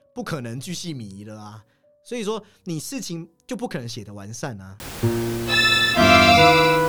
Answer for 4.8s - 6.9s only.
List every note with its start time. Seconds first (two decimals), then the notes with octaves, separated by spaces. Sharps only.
5.03 A#2
5.50 E6 A6
5.97 E2 G2 F4 E5 F5 D6 E6 G6
6.37 D#3 E4 B4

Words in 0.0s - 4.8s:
不可能巨细靡遗了啊。所以说，你事情就不可能写的完善啊。